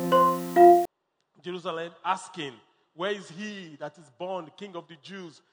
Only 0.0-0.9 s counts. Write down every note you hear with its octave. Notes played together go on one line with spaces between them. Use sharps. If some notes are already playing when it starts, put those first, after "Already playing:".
Already playing: F3 C4
C5 C6
F4 F5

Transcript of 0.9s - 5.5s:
Jerusalem asking, where is he that is born, king of the Jews?